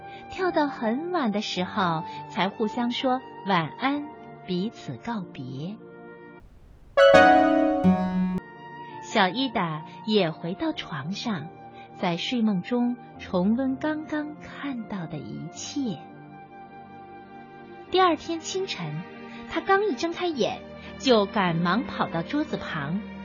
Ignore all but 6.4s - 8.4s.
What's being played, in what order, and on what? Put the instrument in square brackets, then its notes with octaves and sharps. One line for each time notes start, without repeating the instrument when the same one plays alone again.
[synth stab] C#5 E5 F#6
[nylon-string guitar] C#4 D#4 E4 [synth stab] C#5 D#5 F#5
[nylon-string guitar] F#3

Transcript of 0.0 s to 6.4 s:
跳到很晚的时候，才互相说晚安，彼此告别。